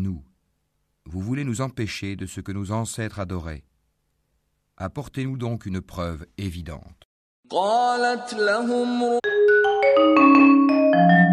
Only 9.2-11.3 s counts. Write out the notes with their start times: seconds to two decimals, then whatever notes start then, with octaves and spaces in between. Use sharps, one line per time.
9.24 G#4
9.48 F#6
9.64 G5
9.83 C#5
9.97 D#4
10.17 C#4
10.35 C#4
10.69 D#5
10.93 F3
11.09 F#3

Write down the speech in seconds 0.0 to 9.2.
nous. Vous voulez nous empêcher de ce que nos ancêtres adoraient. Apportez-nous donc une preuve évidente. قالت لهم